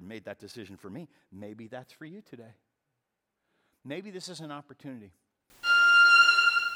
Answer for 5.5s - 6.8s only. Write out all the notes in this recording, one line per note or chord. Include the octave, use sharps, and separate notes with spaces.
F6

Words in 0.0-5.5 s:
made that decision for me. Maybe that's for you today. Maybe this is an opportunity.